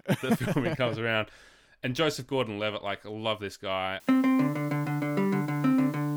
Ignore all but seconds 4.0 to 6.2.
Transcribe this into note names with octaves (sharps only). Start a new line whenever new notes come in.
C4
C4
D3
D3
D3
D3
D3
G3
D3
D3
C4
D3
D3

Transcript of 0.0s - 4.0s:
the filming comes around. And Joseph Gordon Levitt, like, I love this guy.